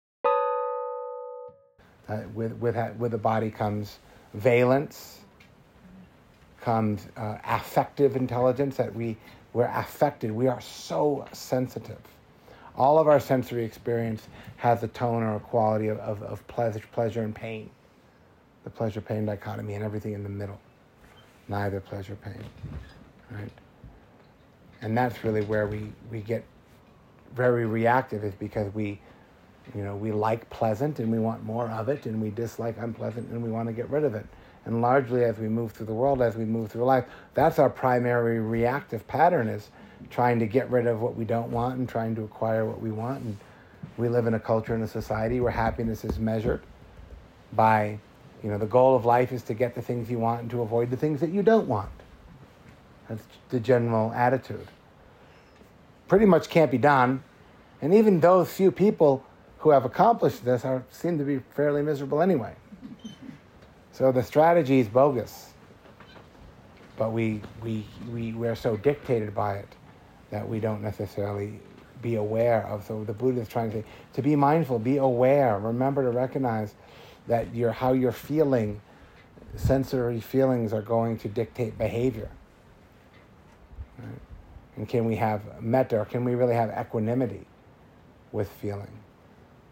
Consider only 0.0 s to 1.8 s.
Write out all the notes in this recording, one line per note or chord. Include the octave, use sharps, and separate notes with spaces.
B4 C#5 A5 D#6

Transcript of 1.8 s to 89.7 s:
Uh, with with with the body comes valence, comes uh, affective intelligence that we we're affected. We are so sensitive. All of our sensory experience has a tone or a quality of, of, of pleasure, pleasure and pain. The pleasure pain dichotomy and everything in the middle. Neither pleasure pain. Right? And that's really where we, we get very reactive is because we you know we like pleasant and we want more of it and we dislike unpleasant and we want to get rid of it and largely as we move through the world, as we move through life, that's our primary reactive pattern is trying to get rid of what we don't want and trying to acquire what we want. And we live in a culture and a society where happiness is measured by, you know, the goal of life is to get the things you want and to avoid the things that you don't want. That's the general attitude. Pretty much can't be done. And even those few people who have accomplished this are, seem to be fairly miserable anyway. So the strategy is bogus. But we, we, we, we're so dictated by it that we don't necessarily be aware of. So the Buddha is trying to say, to be mindful, be aware, remember to recognize that your, how you're feeling, sensory feelings are going to dictate behavior. Right? And can we have metta, or can we really have equanimity with feeling?